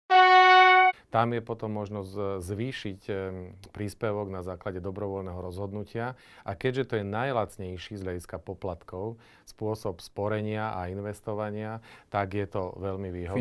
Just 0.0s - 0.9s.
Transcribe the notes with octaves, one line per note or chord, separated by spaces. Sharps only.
F#4 F#5